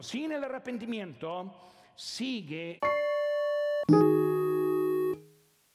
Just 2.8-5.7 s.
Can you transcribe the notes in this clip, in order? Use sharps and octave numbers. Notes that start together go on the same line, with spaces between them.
D5 C#6 C7
D#3 E3 G#4
F#4